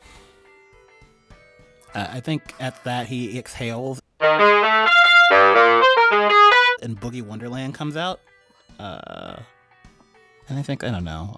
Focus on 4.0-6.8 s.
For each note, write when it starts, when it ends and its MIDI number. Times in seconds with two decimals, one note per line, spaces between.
4.21 4.35 51
4.39 4.58 56
4.63 4.84 57
4.86 5.01 77
5.05 5.27 77
5.30 5.54 43
5.54 5.78 46
5.81 5.92 72
5.97 6.06 70
6.11 6.28 56
6.29 6.51 68
6.52 6.69 71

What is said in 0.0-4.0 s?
Uh, I think at that he exhales